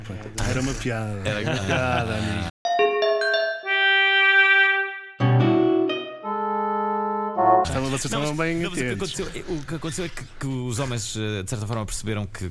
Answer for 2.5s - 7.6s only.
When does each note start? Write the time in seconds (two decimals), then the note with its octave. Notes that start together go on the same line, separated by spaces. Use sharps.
2.65 F5
2.79 G#4
3.02 E5
3.21 G6
3.34 E5
3.66 G4
5.20 B2 G3 C#4
5.40 D4 E4 F#4
5.89 D#5
6.24 G#3 A4
7.37 A2 F#3 A3 F4 F#4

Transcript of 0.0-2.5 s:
desculpa. Era uma piada. Era- uma piada, amigos.